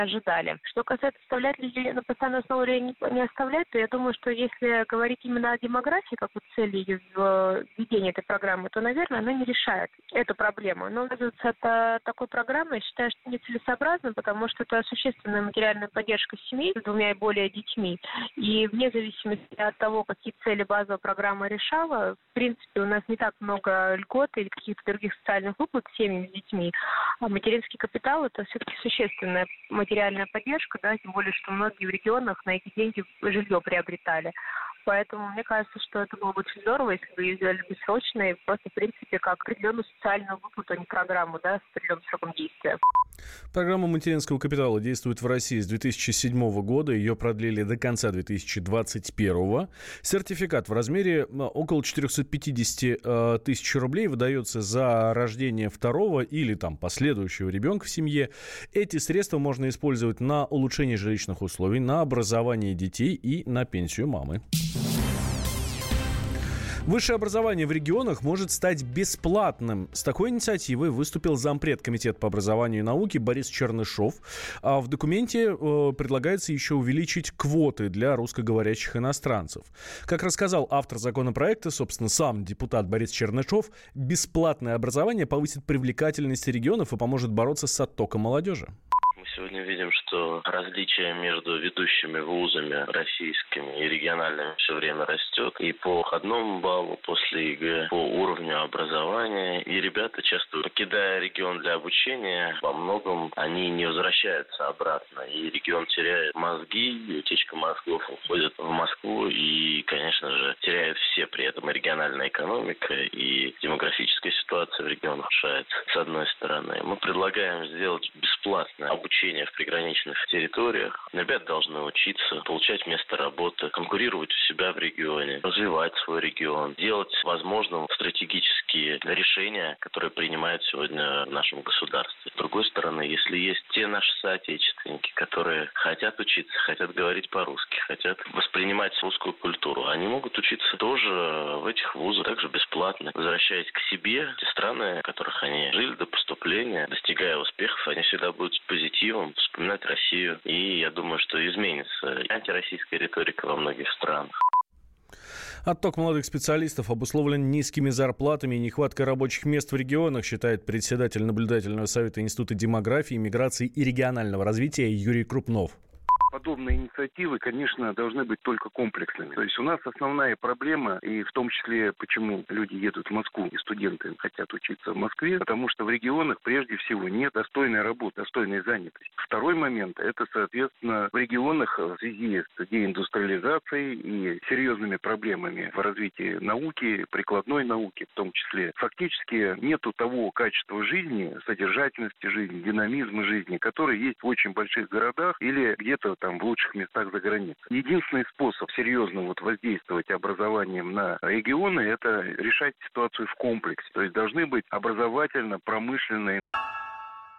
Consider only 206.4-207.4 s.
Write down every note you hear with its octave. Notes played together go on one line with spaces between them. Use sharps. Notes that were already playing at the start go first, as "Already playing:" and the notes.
A5 C#6 E6 G#6 E7 F7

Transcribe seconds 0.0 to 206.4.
ожидали. Что касается оставлять людей на постоянной основе или не оставлять, то я думаю, что если говорить именно о демографии, как вот цели введения этой программы, то, наверное, она не решает эту проблему. Но пользоваться это такой программой, я считаю, что нецелесообразно, потому что это существенная материальная поддержка семей с двумя и более детьми. И вне зависимости от того, какие цели базовая программа решала, в принципе, у нас не так много льгот или каких-то других социальных выплат семьям с детьми. А материнский капитал– это все-таки существенная материальная поддержка, да, тем более, что многие в регионах на эти деньги жилье приобретали. Поэтому мне кажется, что это было бы очень здорово, если бы ее сделали бессрочно и просто, в принципе, как определенную социальную выплату, а не программу, да, с определенным сроком действия. Программа материнского капитала действует в России с 2007 года. Ее продлили до конца 2021. Сертификат в размере около 450 э, тысяч рублей выдается за рождение второго или там последующего ребенка в семье. Эти средства можно использовать на улучшение жилищных условий, на образование детей и на пенсию мамы. Высшее образование в регионах может стать бесплатным. С такой инициативой выступил зампред Комитета по образованию и науке Борис Чернышов. А в документе э, предлагается еще увеличить квоты для русскоговорящих иностранцев. Как рассказал автор законопроекта, собственно, сам депутат Борис Чернышов, бесплатное образование повысит привлекательность регионов и поможет бороться с оттоком молодежи. Мы сегодня видим, что различие между ведущими вузами российскими и региональными все время растет. И по входному баллу после ЕГЭ, по уровню образования. И ребята часто, покидая регион для обучения, во многом они не возвращаются обратно. И регион теряет мозги, и утечка мозгов уходит в Москву. И, конечно же, теряют все при этом региональная экономика и демографическая ситуация в регионах решается. С одной стороны, мы предлагаем сделать бесплатное обучение обучения в приграничных территориях. Ребята должны учиться, получать место работы, конкурировать у себя в регионе, развивать свой регион, делать возможным стратегические решения, которые принимают сегодня в нашем государстве. С другой стороны, если есть те наши соотечественники, которые хотят учиться, хотят говорить по-русски, хотят воспринимать русскую культуру, они могут учиться тоже в этих вузах, также бесплатно, возвращаясь к себе, те страны, в которых они жили до поступления, достигая успехов, они всегда будут позитивны позитивом, вспоминать Россию. И я думаю, что изменится антироссийская риторика во многих странах. Отток молодых специалистов обусловлен низкими зарплатами и нехваткой рабочих мест в регионах, считает председатель наблюдательного совета Института демографии, миграции и регионального развития Юрий Крупнов подобные инициативы, конечно, должны быть только комплексными. То есть у нас основная проблема, и в том числе, почему люди едут в Москву, и студенты хотят учиться в Москве, потому что в регионах прежде всего нет достойной работы, достойной занятости. Второй момент– это, соответственно, в регионах в связи с деиндустриализацией и серьезными проблемами в развитии науки, прикладной науки в том числе, фактически нету того качества жизни, содержательности жизни, динамизма жизни, который есть в очень больших городах или где-то там в лучших местах за границей. Единственный способ серьезно вот воздействовать образованием на регионы– это решать ситуацию в комплексе. То есть должны быть образовательно-промышленные